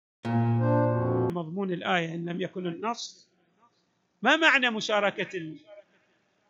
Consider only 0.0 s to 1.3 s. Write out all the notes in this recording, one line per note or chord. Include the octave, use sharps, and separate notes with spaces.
A#2
D4 C5
F2 B2